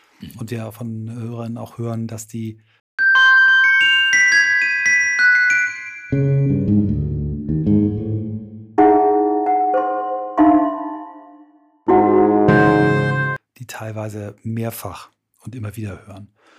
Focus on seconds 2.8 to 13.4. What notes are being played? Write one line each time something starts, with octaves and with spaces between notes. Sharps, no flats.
G6
C6
C6
C#7
F7
B6
G#6
D#7
B6
F#6
C7
D7
C#3
G2
G#2
D2
D#2
G#2
A2
D#4 E4 G#4 E5 F#5
F#5
C5 C6
D4 D#4 E5 F5 B5 C6
G#2 E4 F#4 F#5
C#3 E3 G#3 C5